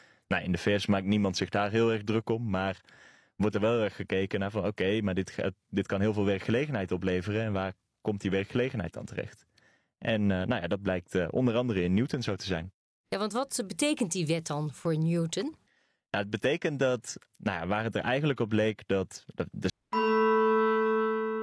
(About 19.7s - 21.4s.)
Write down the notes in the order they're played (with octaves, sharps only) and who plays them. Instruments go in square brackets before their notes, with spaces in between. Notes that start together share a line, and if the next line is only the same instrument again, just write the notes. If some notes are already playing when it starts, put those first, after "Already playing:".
[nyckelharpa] A3 [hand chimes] B5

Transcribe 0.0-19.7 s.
Nou, in de VS maakt niemand zich daar heel erg druk om, maar wordt er wel erg gekeken naar van oké, maar dit, dit kan heel veel werkgelegenheid opleveren en waar komt die werkgelegenheid dan terecht? En uh, nou ja, dat blijkt uh, onder andere in Newton zo te zijn. Ja, want wat betekent die wet dan voor Newton? Nou, het betekent dat, nou ja, waar het er eigenlijk op leek, dat, dat er